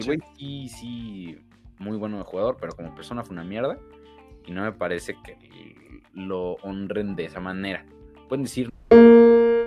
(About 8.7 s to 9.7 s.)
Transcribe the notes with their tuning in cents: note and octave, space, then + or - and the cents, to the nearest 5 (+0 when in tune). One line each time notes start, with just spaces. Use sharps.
A#3 +0